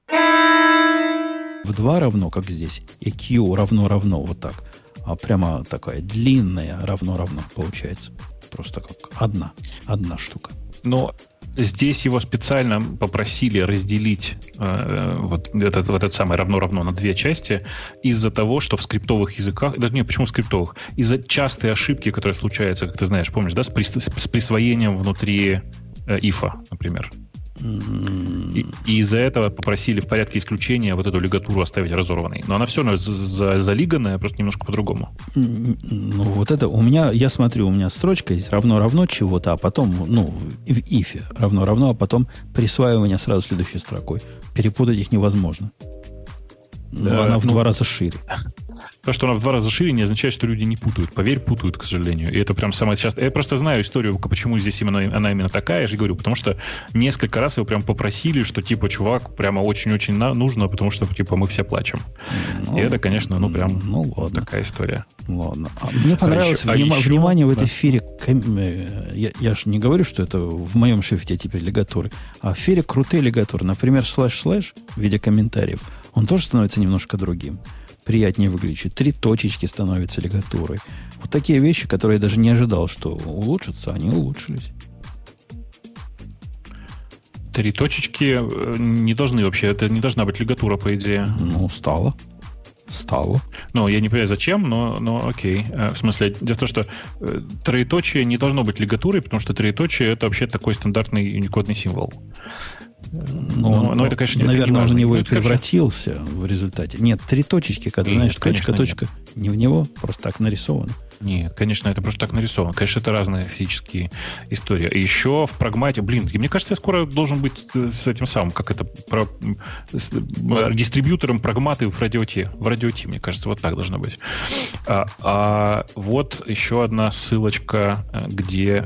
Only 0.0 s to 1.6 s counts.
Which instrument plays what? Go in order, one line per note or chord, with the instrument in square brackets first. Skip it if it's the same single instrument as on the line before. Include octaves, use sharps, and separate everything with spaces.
[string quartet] D#4 E4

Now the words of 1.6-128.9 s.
в два равно, как здесь, и Q равно-равно, вот так, а прямо такая длинная равно-равно получается. Просто как одна, одна штука. Но Здесь его специально попросили разделить э, вот, этот, вот этот самый равно-равно на две части из-за того, что в скриптовых языках, даже не, почему в скриптовых? Из-за частой ошибки, которая случается, как ты знаешь, помнишь, да, с, прис, с присвоением внутри э, ифа, например. И, из-за этого попросили в порядке исключения вот эту лигатуру оставить разорванной. Но она все равно за, залиганная, просто немножко по-другому. Ну, вот это у меня, я смотрю, у меня строчка есть равно-равно чего-то, а потом, ну, в ифе равно-равно, а потом присваивание сразу следующей строкой. Перепутать их невозможно. Ну, она в ну, два раза шире. То, что она в два раза шире, не означает, что люди не путают. Поверь, путают, к сожалению. И это прям самое частое. Я просто знаю историю, почему здесь именно она именно такая. Я же говорю, потому что несколько раз его прям попросили, что типа, чувак, прямо очень-очень нужно, потому что типа мы все плачем. Ну, и это, конечно, ну прям ну, ладно. такая история. Ладно. А мне понравилось а еще, внима- а еще, внимание в этой эфире. Э, я, я же не говорю, что это в моем шрифте теперь лигатуры, а в эфире крутые лигатуры. Например, slash-slash в виде комментариев. Он тоже становится немножко другим приятнее выглядит. Три точечки становятся лигатурой. Вот такие вещи, которые я даже не ожидал, что улучшатся, они улучшились. Три точечки э, не должны вообще, это не должна быть лигатура, по идее. Ну, стало. Стало. Ну, я не понимаю, зачем, но, но окей. Э, в смысле, дело в том, что э, троеточие не должно быть лигатурой, потому что троеточие это вообще такой стандартный уникодный символ. Но, но, но это, конечно, наверное, это он в него и превратился в результате. Нет, три точечки, когда, нет, знаешь, точка, точка, нет. не в него, просто так нарисовано. Нет, конечно, это просто так нарисовано. Конечно, это разные физические истории. Еще в прагмате, блин, мне кажется, я скоро должен быть э, с этим самым, как это, про, с, э, дистрибьютором прагматы в радиоте. В радиоте, мне кажется, вот так должно быть. А, а вот еще одна ссылочка, э, где